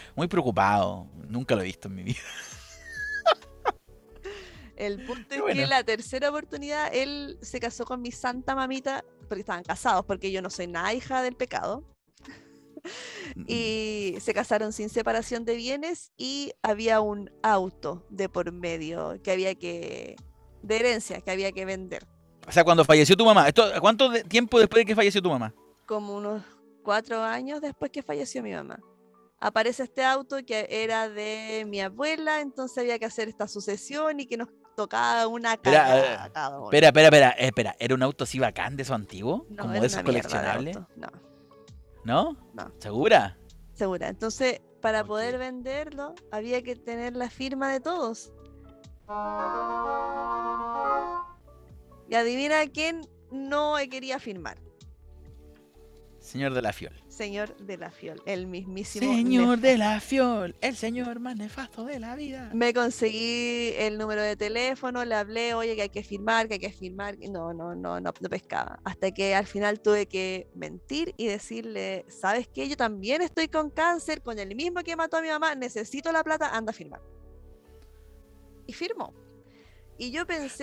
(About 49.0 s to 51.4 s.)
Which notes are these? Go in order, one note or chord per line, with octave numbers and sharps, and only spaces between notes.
G#3
D#4
F4 C#5
A#3 A#4
A#3 A#4
C#4 A#4
F4
A#3
F4
A#3
A#3
C#4 A#4
G#4
F4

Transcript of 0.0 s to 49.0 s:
Muy preocupado. Nunca lo he visto en mi vida. El punto es bueno. que la tercera oportunidad él se casó con mi santa mamita, porque estaban casados, porque yo no soy nada hija del pecado. Y se casaron sin separación de bienes y había un auto de por medio que había que. de herencia que había que vender. O sea, cuando falleció tu mamá. Esto, ¿Cuánto de- tiempo después de que falleció tu mamá? Como unos cuatro años después que falleció mi mamá. Aparece este auto que era de mi abuela, entonces había que hacer esta sucesión y que nos tocaba una cagada eh. Espera, espera, espera, eh, espera. ¿Era un auto así bacán de su antiguo? No, Como de esos coleccionables. No, ¿No? No. ¿Segura? segura. Entonces, para poder venderlo, había que tener la firma de todos.